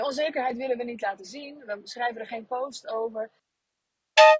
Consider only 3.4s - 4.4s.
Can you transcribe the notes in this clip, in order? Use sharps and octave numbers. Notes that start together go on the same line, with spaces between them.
D#5 A5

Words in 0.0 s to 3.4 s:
onzekerheid willen we niet laten zien. We schrijven er geen post over.